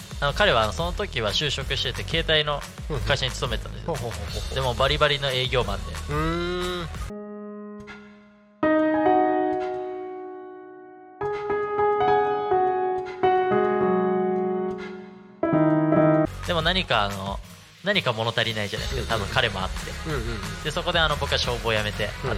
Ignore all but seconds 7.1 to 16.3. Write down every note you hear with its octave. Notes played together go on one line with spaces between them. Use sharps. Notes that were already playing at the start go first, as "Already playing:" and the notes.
Already playing: G#3
D#4 D#5
G#5
F#4 F#5
G#4 G#5
G#4 G#5
G#4 G#5
F#5
G#4 G#5
F#4 F#5
F#4 F#5
G#3 G#4
F#3 F#4
E4
D#3 D#4
E4
D#3 D#4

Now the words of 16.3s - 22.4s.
でも何かあの何か物足りないじゃないですか。多分彼もあって。でそこであの僕は消防を辞めてうん。